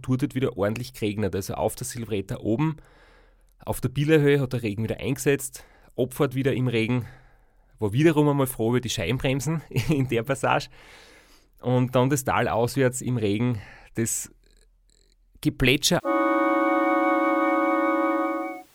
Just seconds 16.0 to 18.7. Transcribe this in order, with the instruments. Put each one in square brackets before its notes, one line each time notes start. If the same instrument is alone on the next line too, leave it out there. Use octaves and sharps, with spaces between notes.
[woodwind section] C#4 D#4 E4 F#4 D#5 F#5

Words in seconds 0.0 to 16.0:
dort wieder ordentlich geregnet. Also auf der Silvretta oben, auf der Billerhöhe hat der Regen wieder eingesetzt, Abfahrt wieder im Regen, war wiederum einmal froh über die Scheibenbremsen in der Passage und dann das Tal auswärts im Regen, das Geplätscher